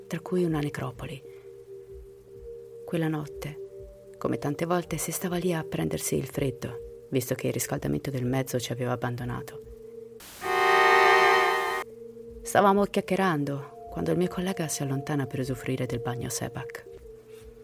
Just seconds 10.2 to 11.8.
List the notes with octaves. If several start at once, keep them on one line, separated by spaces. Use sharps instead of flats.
F#4 G4 A#4 D#5 A5 C6